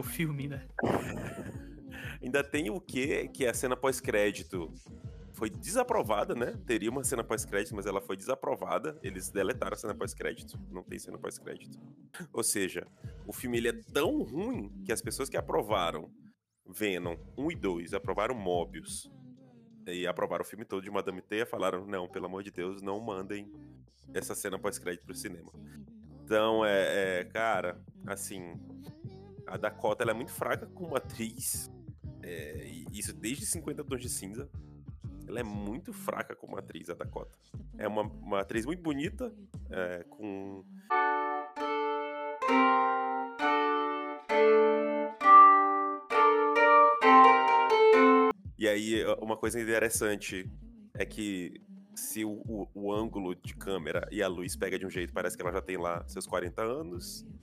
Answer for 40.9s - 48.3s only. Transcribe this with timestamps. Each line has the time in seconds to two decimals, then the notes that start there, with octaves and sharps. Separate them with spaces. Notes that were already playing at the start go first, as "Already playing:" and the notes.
Already playing: D4 F#4 A4 F#5 A5
41.56 D4 A4
42.42 C5
42.48 C4 G4 A#4
43.39 D4 F#4 A4
44.29 A3 D4 A4
45.21 D4 G4
46.10 D4 F#4 A4 A#4
46.56 A#4 D5
47.01 C4 D#4 G4 A4 C5
47.24 A#4
47.48 A#4
47.70 A4
47.93 C4 F#4 A4